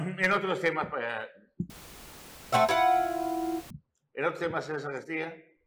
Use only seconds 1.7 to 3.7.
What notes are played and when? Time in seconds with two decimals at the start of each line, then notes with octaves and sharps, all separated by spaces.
2.52 A3 C4 F#4 E5
2.69 E4 F4 F#5